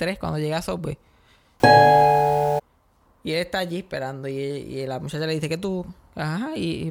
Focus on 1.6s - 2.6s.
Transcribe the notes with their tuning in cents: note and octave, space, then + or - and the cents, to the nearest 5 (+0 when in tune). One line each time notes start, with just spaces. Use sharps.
D3 +5 G#5 +0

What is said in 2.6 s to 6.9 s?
Y él está allí esperando y la muchacha le dice que tú, ajá, y, y